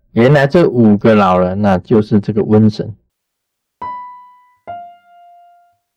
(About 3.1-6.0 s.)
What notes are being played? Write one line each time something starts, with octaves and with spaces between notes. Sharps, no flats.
B5
F5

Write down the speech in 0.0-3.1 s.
原来这五个老人呢，就是这个瘟神